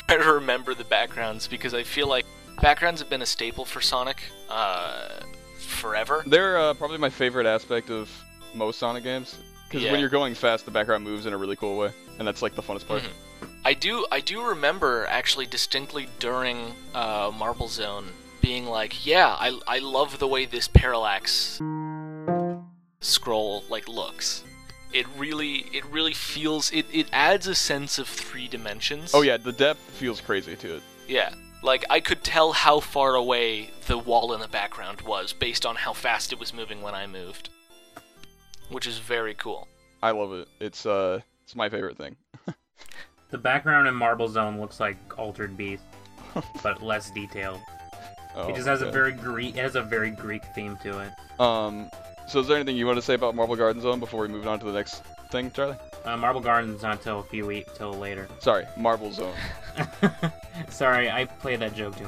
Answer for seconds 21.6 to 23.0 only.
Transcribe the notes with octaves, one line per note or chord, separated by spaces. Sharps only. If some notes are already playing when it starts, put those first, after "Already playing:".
Already playing: D#3
F3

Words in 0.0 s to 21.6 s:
trying to remember the backgrounds because I feel like backgrounds have been a staple for Sonic uh, forever. They're uh, probably my favorite aspect of most Sonic games because Yeah. when you're going fast, the background moves in a really cool way, and that's like the funnest part. Mhm. I do I do remember actually distinctly during uh, Marble Zone being like, yeah, I, I love the way this parallax